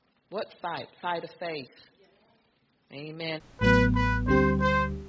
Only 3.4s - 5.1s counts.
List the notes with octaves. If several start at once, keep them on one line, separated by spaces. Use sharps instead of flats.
A1 A2 F#3 B3 B4
B4
D2 D3 G3 C4 G4 C5
C5